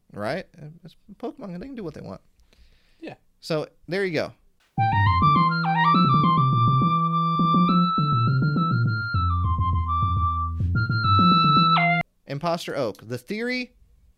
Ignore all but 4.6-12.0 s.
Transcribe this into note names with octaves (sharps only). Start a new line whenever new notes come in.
A2 G5
G2 A#5
F2 C6
D3 D6
E3 C6
F6
G5
A#5
D6
F3 E6
C3 D6
D3
E3 C6
C3 D6
A#2
C3
E3
D6
E3
F3
F3 E6
D3
A#2
C3 F6
D3 F6
E3 E6
A#2 F6
A2 F6
F2 E6
D6
E2 C6
F2 C6
E2 C6
D6
F2
E2
F2
A2 F6
A2 F6
G2 E6
F3
E3
D3
E3
F5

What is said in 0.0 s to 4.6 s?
right? It's Pokemon; and they can do what they want. Yeah. So there you go,